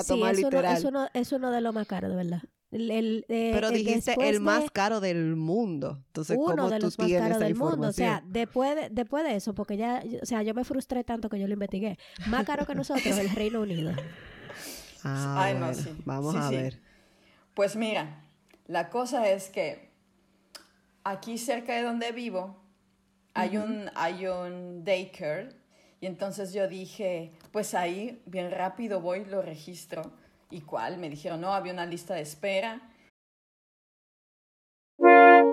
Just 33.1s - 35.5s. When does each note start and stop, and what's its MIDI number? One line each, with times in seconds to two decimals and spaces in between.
35.01 35.50 61
35.01 35.36 65
35.01 35.50 70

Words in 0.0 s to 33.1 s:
tomar literal. eso, no, es uno de los más caros, de verdad. El, eh, pero dijiste el más caro del mundo. Entonces, uno de los más caros del mundo. O sea, después de, después de eso, porque ya, o sea, yo me frustré tanto que yo lo investigué. Más caro que nosotros, el Reino Unido. Ah, Vamos a ver. Pues mira, la cosa es que aquí cerca de donde vivo hay, un, hay un daycare y entonces yo dije, pues ahí bien rápido voy, lo registro. ¿Y cuál? Me dijeron, no, había una lista de espera.